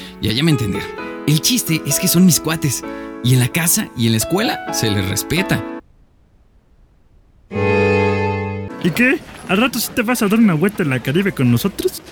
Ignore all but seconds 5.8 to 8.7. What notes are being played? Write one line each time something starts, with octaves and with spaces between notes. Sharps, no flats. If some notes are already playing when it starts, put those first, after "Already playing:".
G2 G#4 A4